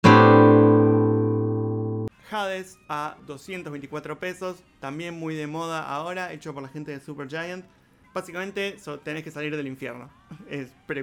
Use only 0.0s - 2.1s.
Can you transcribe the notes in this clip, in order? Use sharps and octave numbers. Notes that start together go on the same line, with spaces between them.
A2 B3 C4 D4 G4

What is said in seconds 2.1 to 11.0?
Hades a 224 pesos, también muy de moda ahora, hecho por la gente de Supergiant. Básicamente so- tenés que salir del infierno, es,